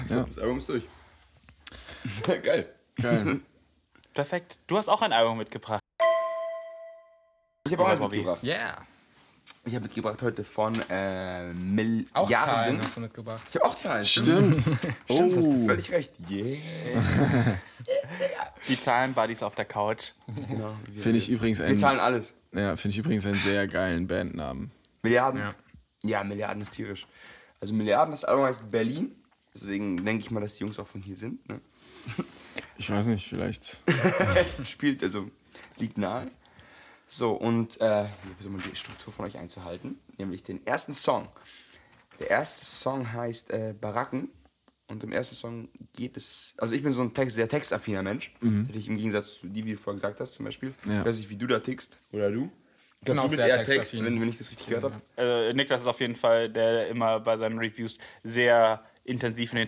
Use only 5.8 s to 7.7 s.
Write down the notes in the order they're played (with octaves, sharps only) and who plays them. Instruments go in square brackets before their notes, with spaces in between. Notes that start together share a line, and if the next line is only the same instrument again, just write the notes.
[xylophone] E5 C6 B6